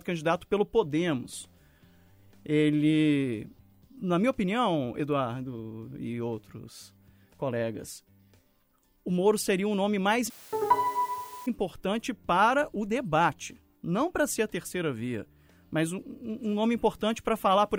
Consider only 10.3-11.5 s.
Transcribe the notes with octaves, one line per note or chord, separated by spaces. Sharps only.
A4
G#4
B5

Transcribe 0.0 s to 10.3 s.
candidato pelo Podemos. Ele, na minha opinião, Eduardo e outros colegas, o Moro seria um nome mais